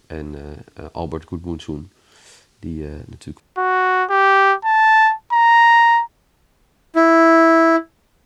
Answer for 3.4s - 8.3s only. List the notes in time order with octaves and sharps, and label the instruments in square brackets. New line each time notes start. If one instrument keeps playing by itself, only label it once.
[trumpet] F#4
G4
A5
A#5
[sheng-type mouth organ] E4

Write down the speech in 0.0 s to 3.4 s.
En Albert Goedmoensoen die natuurlijk